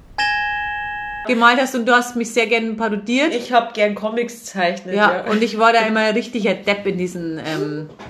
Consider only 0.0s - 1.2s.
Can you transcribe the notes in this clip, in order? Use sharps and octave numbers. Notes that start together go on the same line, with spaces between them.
G#5 G#6 A#6 E7 G7